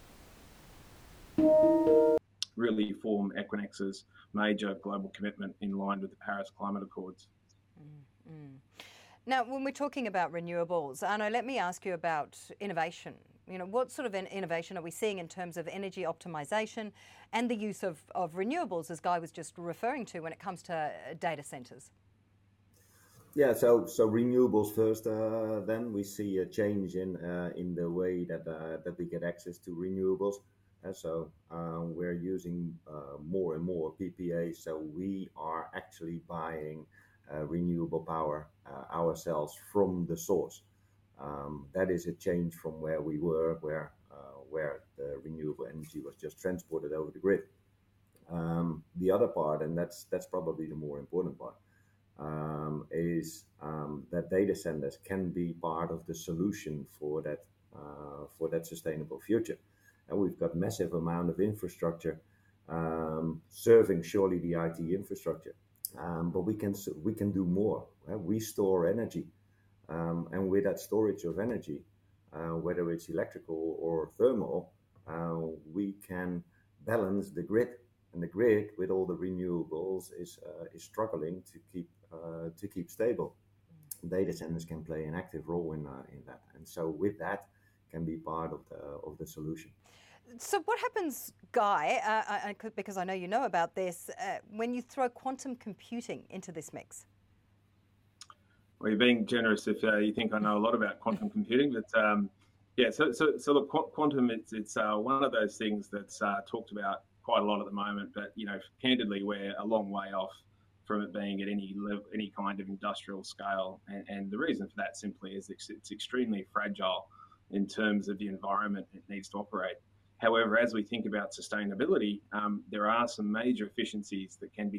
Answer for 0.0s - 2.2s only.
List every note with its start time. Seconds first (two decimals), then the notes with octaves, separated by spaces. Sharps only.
1.38 D#4
1.63 E4
1.87 A#4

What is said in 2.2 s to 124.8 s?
really form Equinix's major global commitment in line with the Paris Climate Accords. Mm-hmm. Now, when we're talking about renewables, Arno, let me ask you about innovation. You know, what sort of innovation are we seeing in terms of energy optimization and the use of, of renewables, as Guy was just referring to, when it comes to uh, data centers? Yeah, so so renewables first. Uh, then we see a change in uh, in the way that uh, that we get access to renewables. And so um, we're using uh, more and more PPA. So we are actually buying uh, renewable power uh, ourselves from the source. Um, that is a change from where we were, where uh, where the renewable energy was just transported over the grid. Um, the other part, and that's that's probably the more important part, um, is um, that data centers can be part of the solution for that uh, for that sustainable future and we've got massive amount of infrastructure um, serving surely the IT infrastructure. Um, but we can we can do more. Right? We store energy, um, and with that storage of energy, uh, whether it's electrical or thermal, uh, we can balance the grid. And the grid, with all the renewables, is uh, is struggling to keep uh, to keep stable. Data centers can play an active role in uh, in that, and so with that, can be part of the of the solution. So, what happens, Guy? Uh, I, because I know you know about this, uh, when you throw quantum computing into this mix. Well, you're being generous if uh, you think I know a lot about quantum computing, but um, yeah. So, so, so look, quantum it's it's uh, one of those things that's uh, talked about quite a lot at the moment, but you know, candidly, we're a long way off from it being at any level, any kind of industrial scale, and, and the reason for that simply is it's, it's extremely fragile in terms of the environment it needs to operate. However, as we think about sustainability, um, there are some major efficiencies that can be